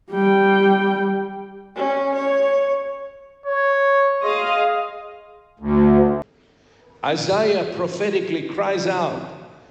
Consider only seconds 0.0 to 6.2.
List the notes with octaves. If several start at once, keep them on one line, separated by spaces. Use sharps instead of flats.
G3 G5
C#4
C#5
C#5
G#4 D#5 F5 C6
D2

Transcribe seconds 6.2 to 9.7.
Isaiah prophetically cries out